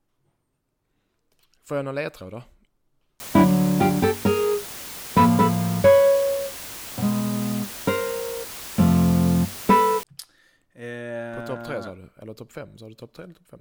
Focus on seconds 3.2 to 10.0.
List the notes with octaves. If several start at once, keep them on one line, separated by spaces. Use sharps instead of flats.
D2 D3 F#3 D4 E4
F4 G4
G4 A4
G#4 A#4
A2 F3 A#3 A4 B4
A4 B4
B4 C#5
B2 G#3
A#4 C5
F2 C3 F3 A3
A4 B4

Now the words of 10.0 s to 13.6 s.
Eh, på topp tre sa du? Eller topp fem? Sa du topp tre eller topp fem?